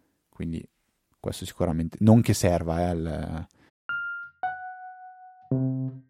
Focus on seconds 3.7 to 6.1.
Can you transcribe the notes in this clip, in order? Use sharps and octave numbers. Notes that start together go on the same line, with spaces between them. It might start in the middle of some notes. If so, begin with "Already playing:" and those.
F6
F#5
C3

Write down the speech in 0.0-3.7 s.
Quindi questo sicuramente, non che serva eh, al,